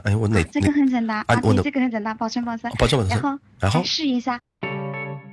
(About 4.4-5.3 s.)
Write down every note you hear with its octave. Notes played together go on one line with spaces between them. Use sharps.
C#3 G3 C#4 A4 C#5
A4 C#5